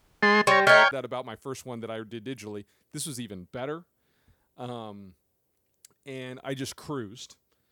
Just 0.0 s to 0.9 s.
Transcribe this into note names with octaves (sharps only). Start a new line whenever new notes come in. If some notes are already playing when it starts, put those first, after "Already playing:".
G#3 C6 A6
G3 C#5 C6 A#6
A3 D#4 C#5 G5 F6 G#6